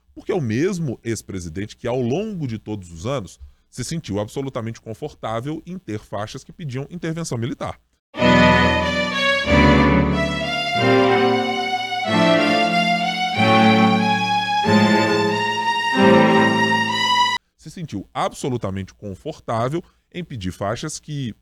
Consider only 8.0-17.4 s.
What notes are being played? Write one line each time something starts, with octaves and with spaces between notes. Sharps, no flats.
E2 B2 F#3 B3 D4 D#5
D5
C#5
D2 C#3 F#3 B3 D5
E5
F5
A#2 G3 C4
F#5
A2 F3 A3 D4 E5
F5
F5
F#5
A2 F#3 A3 C#4 G5
G#5
A2 F3 G#3 A5
A#5
A#5
A2 E3 G3 C4
A#5
B5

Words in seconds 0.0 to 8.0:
Porque é o mesmo ex-presidente que, ao longo de todos os anos, se sentiu absolutamente confortável em ter faixas que pediam intervenção militar.